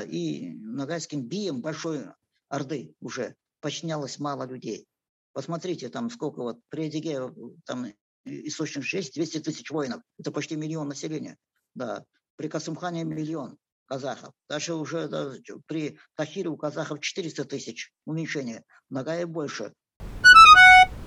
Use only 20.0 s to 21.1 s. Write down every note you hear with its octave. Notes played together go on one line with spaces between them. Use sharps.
F#6
E6
D#6
F#5